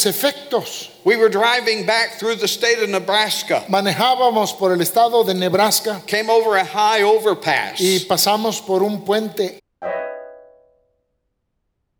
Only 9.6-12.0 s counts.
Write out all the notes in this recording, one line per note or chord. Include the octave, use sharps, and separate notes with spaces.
B4 C#5 D#5 E5 G5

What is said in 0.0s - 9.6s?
efectos. We were driving back through the state of Nebraska, Manejábamos por el estado de Nebraska came over a high overpass, y pasamos por un puente